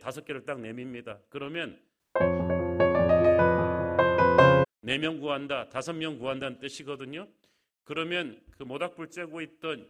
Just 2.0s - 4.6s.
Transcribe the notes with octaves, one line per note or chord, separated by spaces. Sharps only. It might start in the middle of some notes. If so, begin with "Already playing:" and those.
C5
F2 C#5
F2
C#5
F3
F2 C#5
F2 D5
D#5
F3 D#5
F2 B4
F2
F3
F3 C5
F2 B4
C#3 C5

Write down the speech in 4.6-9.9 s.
4명 구한다, 5명 구한다는 뜻이거든요. 그러면 그 모닥불 쬐고 있던